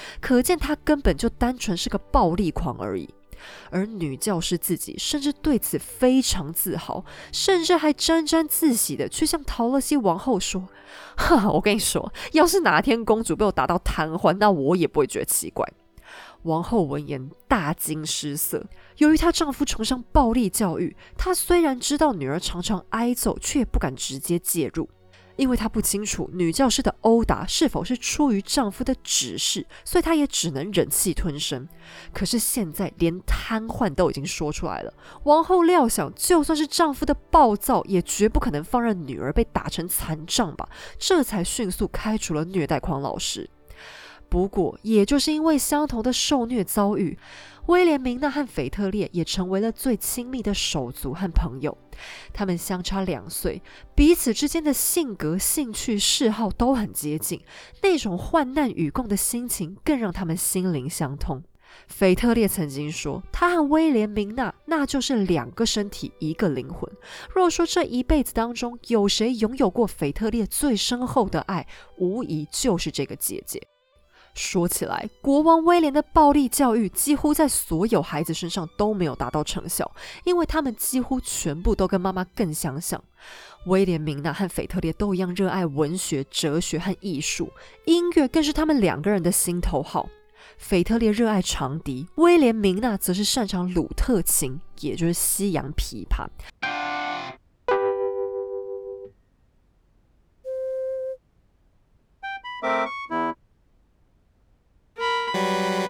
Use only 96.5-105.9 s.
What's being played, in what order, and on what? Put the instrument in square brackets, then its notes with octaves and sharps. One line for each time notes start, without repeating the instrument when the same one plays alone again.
[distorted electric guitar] C3 F4 [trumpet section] D4 F#5 [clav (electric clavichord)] G5
[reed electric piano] G4 B4
[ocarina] C5
[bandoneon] G5
B5
A3 C4 A#4 E5 D6
C#6
E2 E4
[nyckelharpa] A#4 B5
[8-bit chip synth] F#3 G3 [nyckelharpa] B4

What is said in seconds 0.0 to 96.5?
可见她根本就单纯是个暴力狂而已。而女教师自己甚至对此非常自豪，甚至还沾沾自喜的去向陶乐西王后说：“哈，我跟你说，要是哪天公主被我打到瘫痪，那我也不会觉得奇怪。”王后闻言大惊失色。由于她丈夫崇尚暴力教育，她虽然知道女儿常常挨揍，却也不敢直接介入。因为她不清楚女教师的殴打是否是出于丈夫的指示，所以她也只能忍气吞声。可是现在连瘫痪都已经说出来了，王后料想，就算是丈夫的暴躁，也绝不可能放任女儿被打成残障吧，这才迅速开除了虐待狂老师。不过，也就是因为相同的受虐遭遇。威廉明娜和腓特烈也成为了最亲密的手足和朋友。他们相差两岁，彼此之间的性格、兴趣、嗜好都很接近，那种患难与共的心情更让他们心灵相通。腓特烈曾经说：“他和威廉明娜那就是两个身体，一个灵魂。若说这一辈子当中有谁拥有过腓特烈最深厚的爱，无疑就是这个姐姐。”说起来，国王威廉的暴力教育几乎在所有孩子身上都没有达到成效，因为他们几乎全部都跟妈妈更相像。威廉明娜和腓特烈都一样热爱文学、哲学和艺术，音乐更是他们两个人的心头好。腓特烈热爱长笛，威廉明娜则是擅长鲁特琴，也就是西洋琵琶。